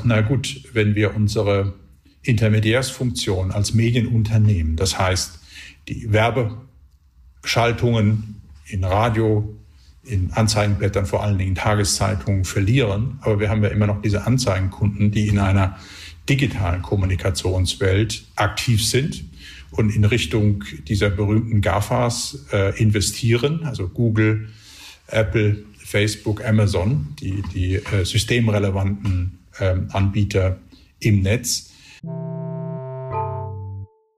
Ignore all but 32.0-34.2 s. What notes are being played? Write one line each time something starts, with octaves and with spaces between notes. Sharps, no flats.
C3 E3
G2 F#4 A4 A5